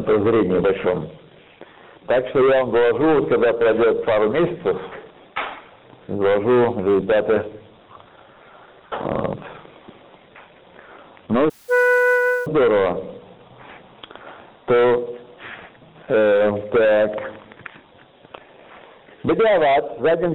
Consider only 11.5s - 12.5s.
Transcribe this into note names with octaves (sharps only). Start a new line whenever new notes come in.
B4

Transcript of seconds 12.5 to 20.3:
здорово. То Э, так. Бедиават, задним